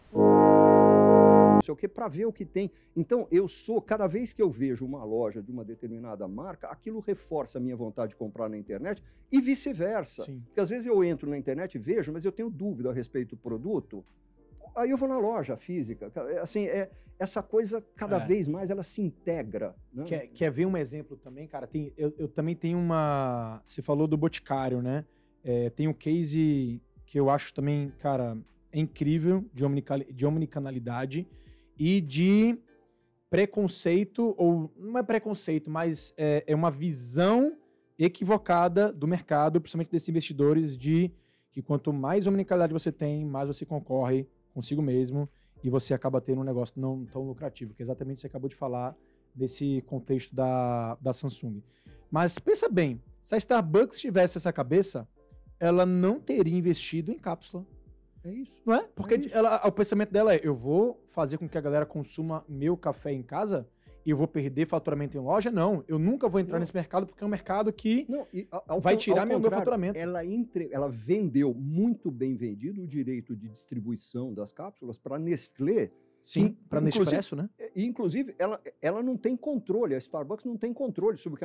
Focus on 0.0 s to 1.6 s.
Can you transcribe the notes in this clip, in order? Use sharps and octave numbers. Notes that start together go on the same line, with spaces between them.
G#1 G#2 G#3 A#4
A#4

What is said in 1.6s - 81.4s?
sei o quê, para ver o que tem. Então, eu sou, cada vez que eu vejo uma loja de uma determinada marca, aquilo reforça a minha vontade de comprar na internet e vice-versa. Porque às vezes eu entro na internet e vejo, mas eu tenho dúvida a respeito do produto. Aí eu vou na loja física. Assim, é, essa coisa, cada é. vez mais, ela se integra. Né? Quer, quer ver um exemplo também, cara? Tem, eu, eu também tenho uma. Você falou do Boticário, né? É, tem um case que eu acho também, cara, é incrível de, de omnicanalidade e de preconceito, ou não é preconceito, mas é, é, uma visão equivocada do mercado, principalmente desses investidores, de que quanto mais omnicanalidade você tem, mais você concorre consigo mesmo e você acaba tendo um negócio não tão lucrativo, que é exatamente você acabou de falar desse contexto da, da Samsung. Mas pensa bem, se a Starbucks tivesse essa cabeça, ela não teria investido em cápsula é isso. Não é? Porque é ela, o pensamento dela é: eu vou fazer com que a galera consuma meu café em casa e eu vou perder faturamento em loja? Não, eu nunca vou entrar não. nesse mercado porque é um mercado que não, ao, vai tirar meu, meu, faturamento. Ela, entre, ela vendeu muito bem vendido o direito de distribuição das cápsulas para Nestlé. Sim, para Nespresso, né? É, inclusive, ela, ela não tem controle, a Starbucks não tem controle sobre o que